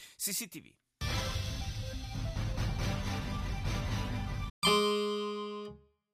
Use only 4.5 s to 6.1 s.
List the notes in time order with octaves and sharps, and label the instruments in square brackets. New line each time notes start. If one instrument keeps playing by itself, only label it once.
[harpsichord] G#3 C6 D6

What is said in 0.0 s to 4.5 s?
CCTV.